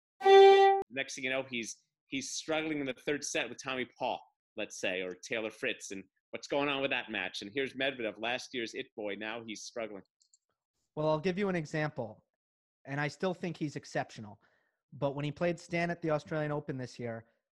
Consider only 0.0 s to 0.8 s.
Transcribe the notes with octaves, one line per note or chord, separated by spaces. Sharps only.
G4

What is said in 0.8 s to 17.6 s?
Next thing you know, he's he's struggling in the third set with Tommy Paul, let's say, or Taylor Fritz, and what's going on with that match? And here's Medvedev, last year's it boy. Now he's struggling. Well, I'll give you an example, and I still think he's exceptional. But when he played Stan at the Australian Open this year,